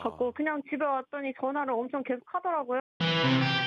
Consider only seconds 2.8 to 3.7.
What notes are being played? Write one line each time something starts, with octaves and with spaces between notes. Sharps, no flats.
E3
C3
G4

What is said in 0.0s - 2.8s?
자꾸 그냥 집에 왔더니 전화를 엄청 계속 하더라고요.